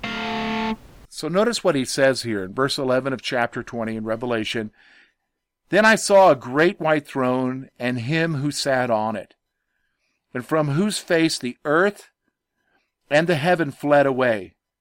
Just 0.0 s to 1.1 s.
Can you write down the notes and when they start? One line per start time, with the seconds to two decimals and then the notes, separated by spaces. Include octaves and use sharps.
0.04 A3 F5